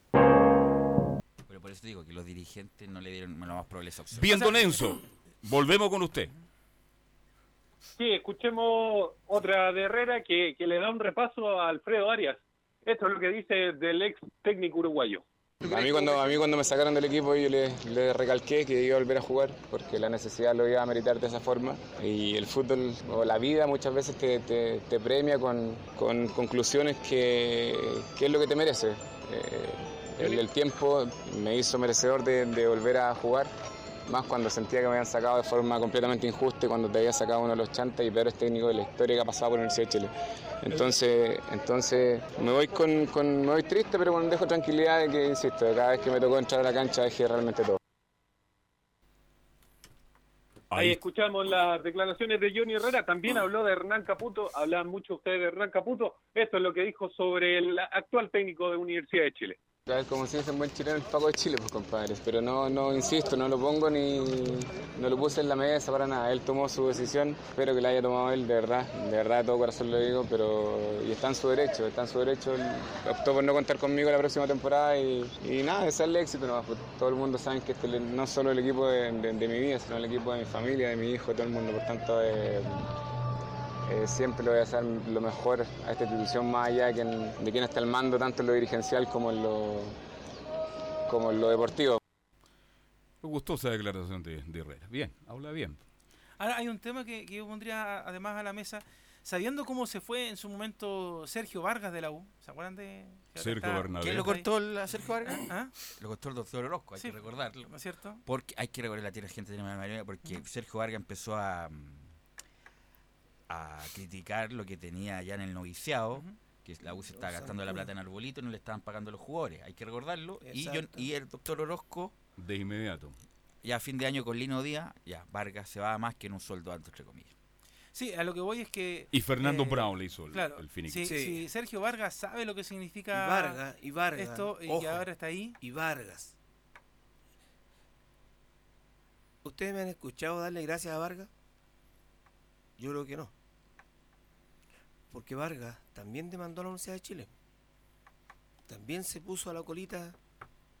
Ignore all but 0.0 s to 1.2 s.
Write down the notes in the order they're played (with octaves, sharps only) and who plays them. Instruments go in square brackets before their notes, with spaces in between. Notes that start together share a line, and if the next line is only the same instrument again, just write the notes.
[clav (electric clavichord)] C#2 A#3 G#4 C5 C#5 G5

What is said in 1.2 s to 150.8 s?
Pero por eso te digo que los dirigentes no le dieron lo más probable esa opción. Bien, don Enzo. Volvemos con usted. Sí, escuchemos otra de Herrera que, que le da un repaso a Alfredo Arias. Esto es lo que dice del ex técnico uruguayo. A mí cuando, a mí cuando me sacaron del equipo yo le, le recalqué que iba a volver a jugar porque la necesidad lo iba a meritar de esa forma y el fútbol o la vida muchas veces te, te- te premia con, con conclusiones que, que es lo que te merece. Eh, el, el tiempo me hizo merecedor de, de volver a jugar, más cuando sentía que me habían sacado de forma completamente injusta y cuando te había sacado uno de los chantas y peores técnicos de la historia que ha pasado por la Universidad de Chile. Entonces, entonces me voy con, con- me voy triste, pero con dejo tranquilidad de que, insisto, cada vez que me tocó entrar a la cancha dejé realmente todo. Ahí Ahí, escuchamos las declaraciones de Johnny Herrera. También habló de Hernán Caputo. Hablaban mucho ustedes de Hernán Caputo. Esto es lo que dijo sobre el actual técnico de Universidad de Chile. Como si dicen buen chileno el Paco de Chile, pues compadres. Pero no, no, insisto, no lo pongo ni, no lo puse en la mesa para nada. Él tomó su decisión, espero que la haya tomado él, de verdad, de verdad de todo corazón lo digo, pero y está en su derecho, está en su derecho. Él optó por no contar conmigo la próxima temporada y, y nada, desearle éxito. No, pues, todo el mundo sabe que este no solo el equipo de, de- de mi vida, sino el equipo de mi familia, de mi hijo, de todo el mundo. Por tanto, eh, eh, siempre le voy a hacer lo mejor a esta institución, más allá de quien, de quien está al mando, tanto en lo dirigencial como en lo, como en lo deportivo. me gustó esa declaración de, de Herrera. Bien, habla bien. Ahora hay un tema que, que yo pondría además a la mesa. Sabiendo cómo se fue en su momento Sergio Vargas de la U, ¿se acuerdan de Sergio Bernabé. ¿Quién lo cortó el a Sergio Vargas? ¿Ah? Lo cortó el doctor Orozco, hay Sí. que recordarlo. ¿No es cierto? Porque hay que recordar la tierra gente de la memoria porque Sergio Vargas empezó a, a criticar lo que tenía ya en el noviciado, que la U se estaba gastando la plata en arbolito y no le estaban pagando a los jugadores. Hay que recordarlo. Y, yo- y el doctor Orozco, De inmediato. ya a fin de año con Lino Díaz, ya Vargas se va más que en un sueldo alto, entre comillas. Sí, a lo que voy es que... Y Fernando eh, Brown le hizo el, Claro, el Sí. si Sergio Vargas sabe lo que Y significa Vargas, y Vargas. esto y ojo, ahora está ahí, y Vargas. ¿Ustedes me han escuchado darle gracias a Vargas? Yo creo que no. Porque Vargas también demandó a la Universidad de Chile. También se puso a la colita